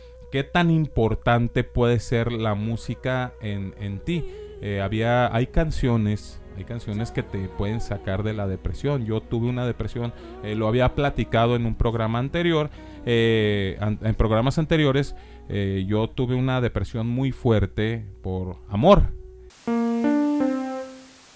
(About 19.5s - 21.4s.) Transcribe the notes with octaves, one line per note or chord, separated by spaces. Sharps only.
A#3
D4
C4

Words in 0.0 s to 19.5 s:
¿qué tan importante puede ser la música en, en ti? Eh, había, hay canciones, hay canciones que te pueden sacar de la depresión. Yo tuve una depresión, eh, lo había platicado en un programa anterior, eh, en programas anteriores, eh, yo tuve una depresión muy fuerte por amor.